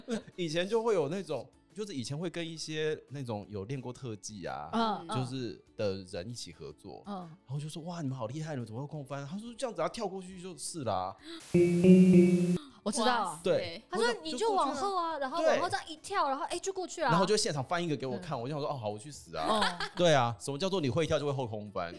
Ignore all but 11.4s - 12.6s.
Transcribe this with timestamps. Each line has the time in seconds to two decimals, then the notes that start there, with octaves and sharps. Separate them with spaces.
11.54 F3
11.84 F#3
12.13 F3